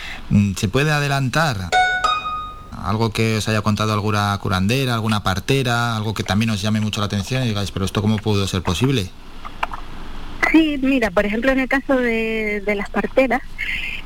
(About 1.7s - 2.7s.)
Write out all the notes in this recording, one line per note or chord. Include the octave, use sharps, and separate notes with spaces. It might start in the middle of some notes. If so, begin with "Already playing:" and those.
F#5
D#6